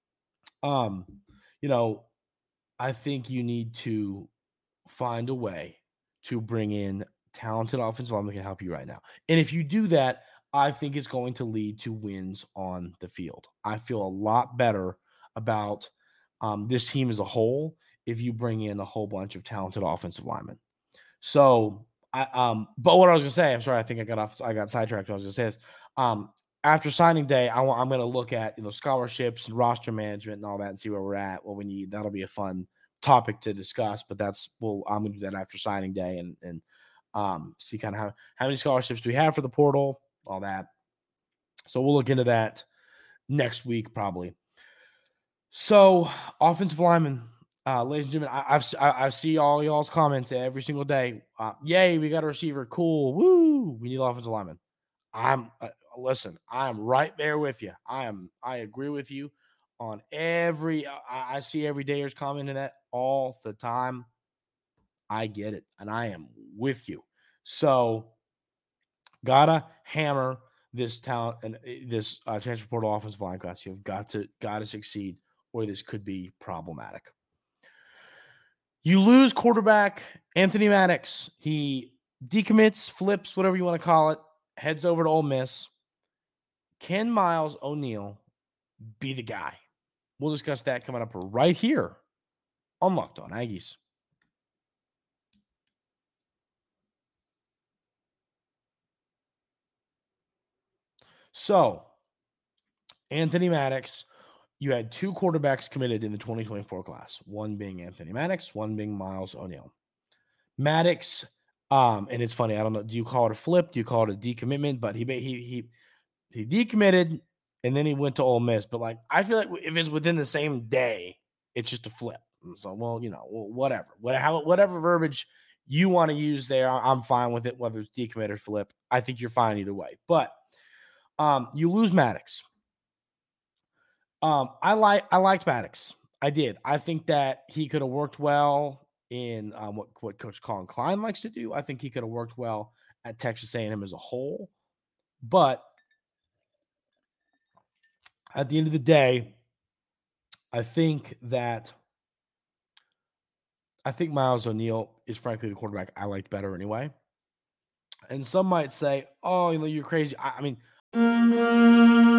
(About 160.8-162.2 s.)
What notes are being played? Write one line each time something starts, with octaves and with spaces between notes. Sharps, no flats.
A#3
A#3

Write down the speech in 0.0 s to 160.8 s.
um, you know, I think you need to find a way to bring in talented offensive linemen that can help you right now. And if you do that, I think it's going to lead to wins on the field. I feel a lot better about um, this team as a whole if you bring in a whole bunch of talented offensive linemen. So, I um, but what I was gonna say, I'm sorry, I think I got off, I got sidetracked. I was gonna say this. Um, after signing day, I want I'm gonna look at you know scholarships and roster management and all that and see where we're at, what we need. That'll be a fun topic to discuss. But that's well, I'm gonna do that after signing day and and um, see kind of how how many scholarships do we have for the portal all that. So we'll look into that next week probably. So offensive lineman, uh, ladies and gentlemen, I, I've I, I, see all y'all's comments every single day. Uh, yay, we got a receiver, cool, woo! We need offensive lineman. I'm uh, listen, I am right there with you. I am I agree with you on every. I, I see every dayers commenting that all the time. I get it, and I am with you. So Gotta hammer this talent and eh, this uh, transfer portal offensive line class. You've got to got to succeed, or this could be problematic. You lose quarterback Anthony Maddox. He decommits, flips, whatever you want to call it, heads over to Ole Miss. Can Miles O'Neill be the guy? We'll discuss that coming up right here on Locked On Aggies. So, Anthony Maddox, you had two quarterbacks committed in the 2024 class, one being Anthony Maddox, one being Miles O'Neill. Maddox, um, and it's funny, I don't know, do you call it a flip? Do you call it a decommitment? But he he he he decommitted and then he went to Ole Miss. But like, I feel like if it's within the same day, it's just a flip. So, well, you know, whatever, whatever, whatever verbiage you want to use there, I'm fine with it, whether it's decommit or flip. I think you're fine either way. But um, you lose Maddox. Um, I like I liked Maddox. I did. I think that he could have worked well in um, what what Coach Collin Klein likes to do. I think he could have worked well at Texas A&M as a whole. But at the end of the day, I think that I think Miles O'Neill is frankly the quarterback I liked better anyway. And some might say, "Oh, you know, you're crazy." I, I mean,